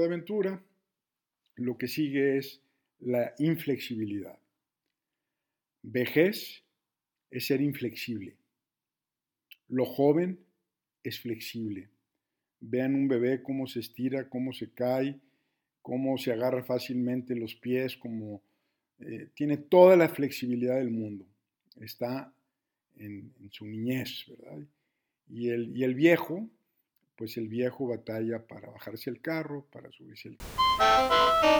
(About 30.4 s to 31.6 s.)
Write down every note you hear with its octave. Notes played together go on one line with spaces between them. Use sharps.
C6
A3 E5 G5
C4
B4 E5 C6
E5
D4 D#4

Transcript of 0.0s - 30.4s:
de aventura, lo que sigue es la inflexibilidad. Vejez es ser inflexible. Lo joven es flexible. Vean un bebé cómo se estira, cómo se cae, cómo se agarra fácilmente los pies, cómo eh, tiene toda la flexibilidad del mundo. Está en, su niñez, ¿verdad? Y el, y el viejo, pues el viejo batalla para bajarse el carro, para subirse el